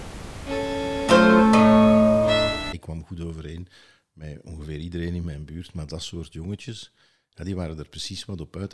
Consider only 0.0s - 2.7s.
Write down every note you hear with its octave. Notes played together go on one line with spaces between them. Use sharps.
C#4 A4
F#3 A3 F4 C5
A2 D#4 C#5
D4 E5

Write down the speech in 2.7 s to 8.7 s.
Ik kwam goed overeen met ongeveer iedereen in mijn buurt, maar dat soort jongetjes, ja, die waren er precies wat op uit.